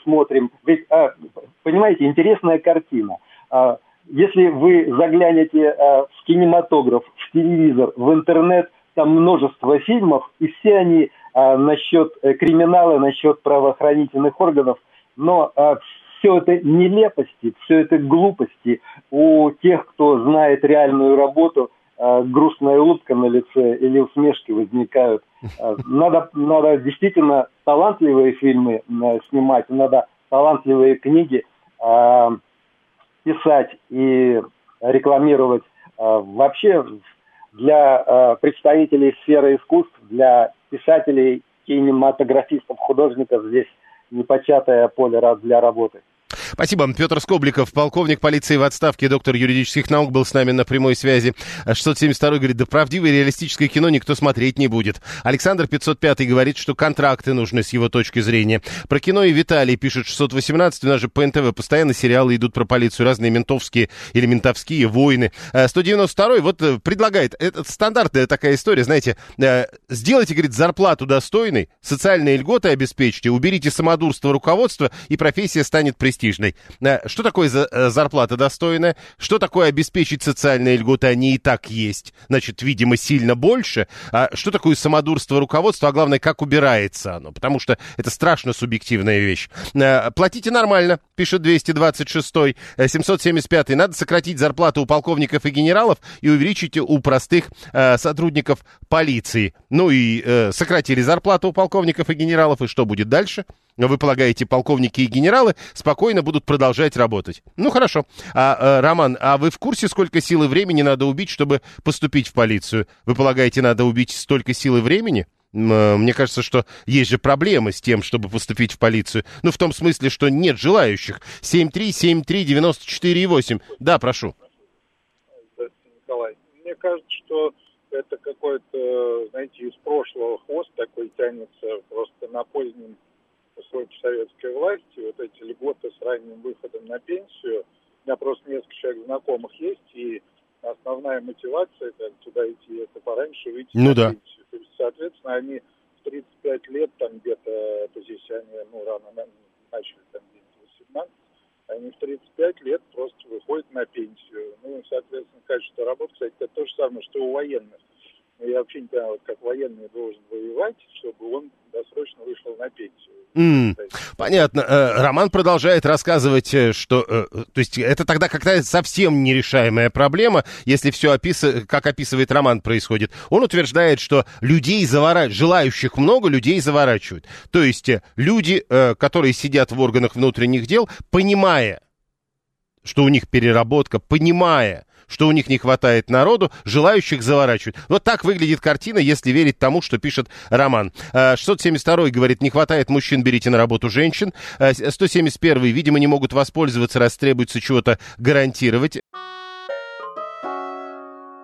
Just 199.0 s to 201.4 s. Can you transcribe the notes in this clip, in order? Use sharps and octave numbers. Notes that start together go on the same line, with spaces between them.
F#4 D6
A#4 C#5 E5 G5
A4 C6
D#5 E5
C#4 F#4 G#5